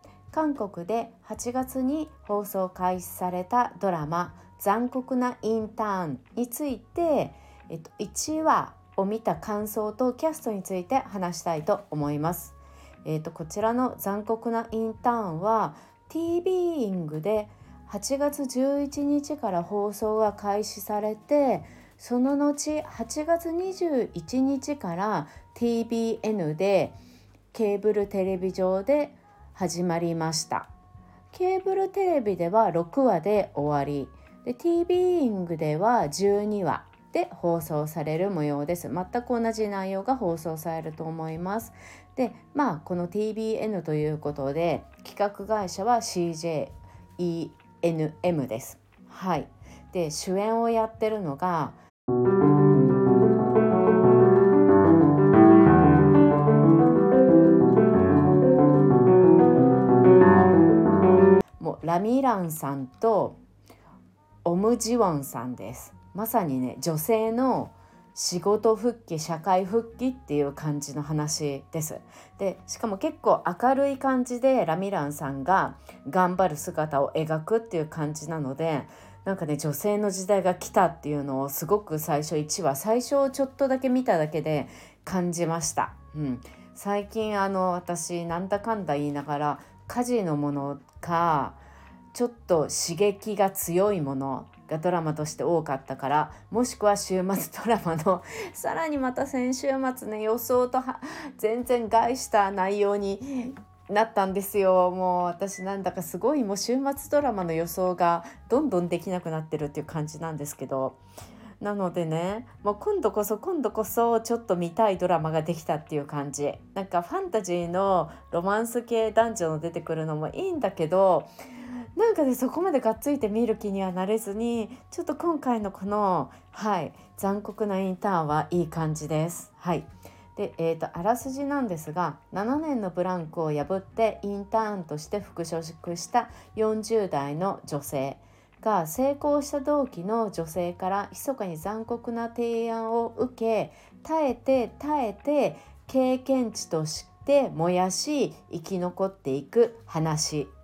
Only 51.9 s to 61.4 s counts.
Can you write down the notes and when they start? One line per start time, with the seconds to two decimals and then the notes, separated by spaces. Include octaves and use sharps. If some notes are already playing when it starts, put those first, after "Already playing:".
52.08 B2
52.25 G3
52.41 D3
52.57 G3
52.74 C3
52.90 G3
53.06 B2
53.22 A3
53.39 B2
53.55 A3
53.71 F#3
53.87 A3
54.03 B2
54.19 G3
54.36 G3
54.53 D4
54.68 G2
54.84 E3
55.00 D3
55.18 G3
55.33 A2
55.49 G3
55.66 E2
55.83 D3
55.98 G3
56.15 D4
56.31 D3
56.47 A3
56.63 E3
56.79 B3
56.95 G3
57.12 C4
57.28 E3
57.44 G3
57.60 B2
57.77 A3
57.93 F#2
58.09 D3
58.25 F#3
58.42 C4
58.58 D3
58.74 G3
58.90 B2
59.07 F#3
59.23 E3
59.39 B3
59.56 C3
59.71 G3
59.88 B2
60.04 F#3
60.21 G2
60.37 F#3
60.53 E3
60.69 A3
60.85 G2
61.02 F#3
61.17 G3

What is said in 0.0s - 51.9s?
韓国で8月に放送開始されたドラマ「残酷なインターン」について、えっと、1話を見た感想とキャストについて話したいと思います。えっと、こちらの「残酷なインターン」は TV イングで 8月11日から放送が開始されて その後8月21日から TBN で ケーブルテレビ上で始まりました。ケーブルテレビでは6話で終わり。で TV イングでは12話で放送される模様です。全く同じ内容が放送されると思います。でまあこの TBN ということで企画会社は CJENM です。はい。で主演をやってるのが